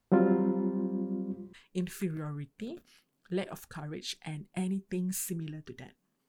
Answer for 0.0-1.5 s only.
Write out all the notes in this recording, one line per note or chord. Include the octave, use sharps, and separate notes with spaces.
F#3 G3 C4 F4